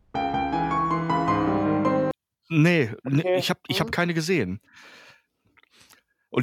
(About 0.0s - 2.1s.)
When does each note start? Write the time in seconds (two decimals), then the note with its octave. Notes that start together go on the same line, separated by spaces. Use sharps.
0.14 C#2 G5
0.33 C#2 G5
0.52 E3 G#5
0.71 E3 C#6
0.91 E3 C6
1.10 C#2 B5
1.27 G#2 C6
1.47 G3
1.65 D#3
1.85 C4 C6